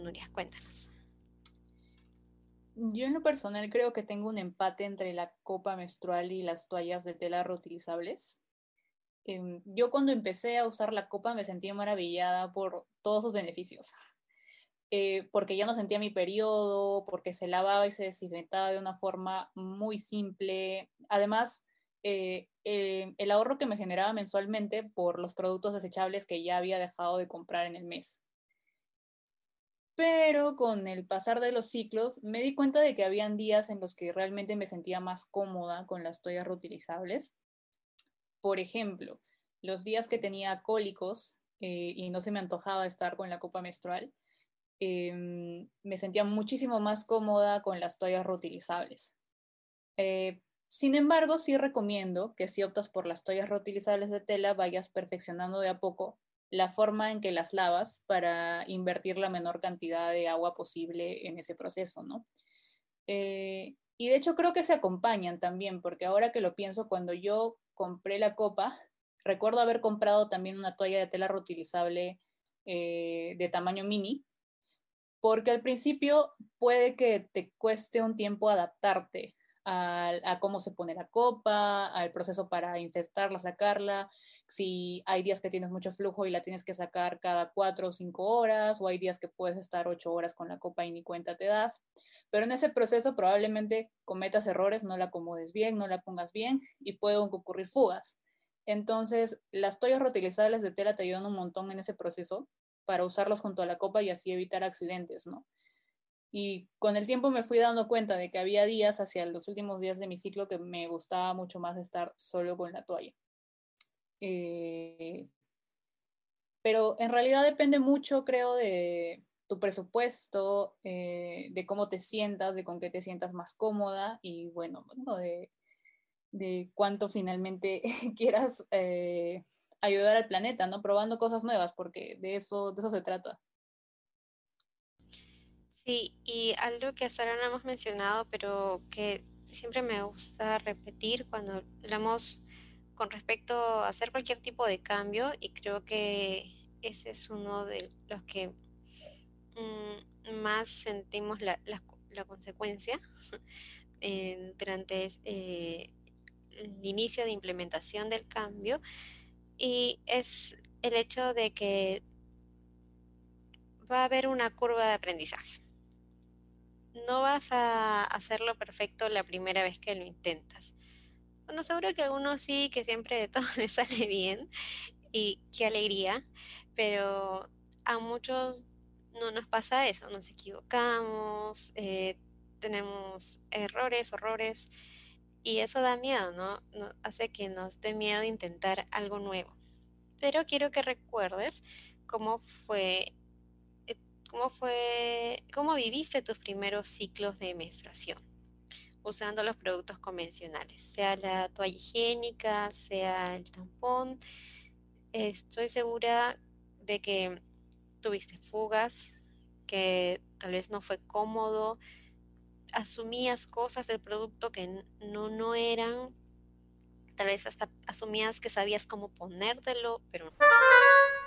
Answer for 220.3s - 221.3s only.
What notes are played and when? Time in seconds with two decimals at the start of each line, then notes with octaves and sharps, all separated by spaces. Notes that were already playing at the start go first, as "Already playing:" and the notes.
220.41 D5
220.51 A#4
220.61 C5
220.71 B4
220.81 C#5